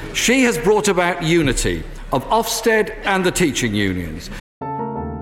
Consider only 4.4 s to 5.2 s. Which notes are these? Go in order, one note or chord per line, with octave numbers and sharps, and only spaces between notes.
C#3 A4 A5
A3 A#4 A#5
D#2 A4 A5